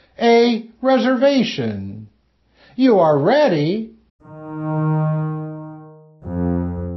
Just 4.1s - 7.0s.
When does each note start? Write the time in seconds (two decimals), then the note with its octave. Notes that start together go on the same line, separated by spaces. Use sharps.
4.25 D#3
6.26 F2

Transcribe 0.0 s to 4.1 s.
a reservation. You are ready,